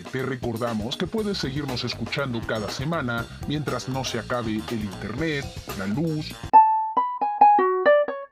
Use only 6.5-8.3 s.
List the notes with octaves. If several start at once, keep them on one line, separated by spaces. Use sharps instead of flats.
A5
B5
G#5
G#5
F#4
D5
C#5